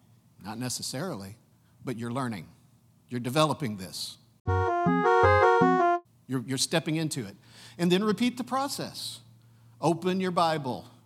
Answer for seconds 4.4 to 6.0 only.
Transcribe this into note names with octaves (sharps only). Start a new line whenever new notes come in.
F#2 F#4 A#4
F4
F3 C4 G#4
F#4 A#4
F#2 G#4 C5
F#4 A#4
F3 C4 F#4
F4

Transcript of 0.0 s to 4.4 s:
Not necessarily, but you're learning. You're developing this.